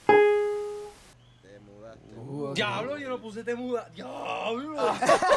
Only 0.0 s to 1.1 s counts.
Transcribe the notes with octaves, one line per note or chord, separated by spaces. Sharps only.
G#4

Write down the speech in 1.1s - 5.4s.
Te mudaste. Uh. Diablo, yo no puse te muda. Diablo.